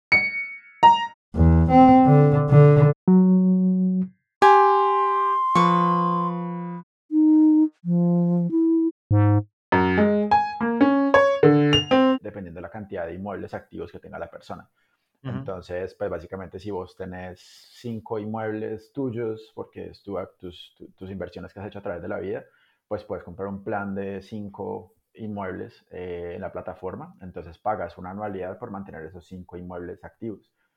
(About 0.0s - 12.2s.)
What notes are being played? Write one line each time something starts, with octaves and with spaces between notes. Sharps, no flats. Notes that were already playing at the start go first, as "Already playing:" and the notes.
C#7
A#5
E2
C4
D3
D3
F#3
G4 G#5 C6
F3 B4 C#6
D#4
F3
E4
G#2
F#2
G#3
G#5
A#3
C#4
C#5
D3
F7
C4